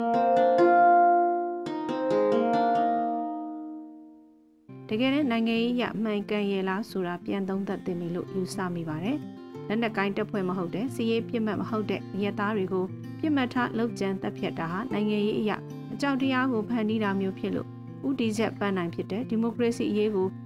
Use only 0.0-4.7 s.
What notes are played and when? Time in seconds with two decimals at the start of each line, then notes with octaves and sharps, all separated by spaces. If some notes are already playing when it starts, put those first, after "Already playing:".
Already playing: A#3
0.14 C4
0.37 D4
0.58 F4
1.66 D#4
1.89 C4
2.10 G#3
2.32 A#3
2.53 D4
2.75 D#4